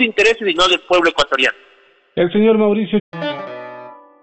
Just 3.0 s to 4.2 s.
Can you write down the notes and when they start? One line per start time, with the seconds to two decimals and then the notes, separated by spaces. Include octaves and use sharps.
3.13 E3
3.21 D4
3.30 C#3
3.38 G3
3.47 B2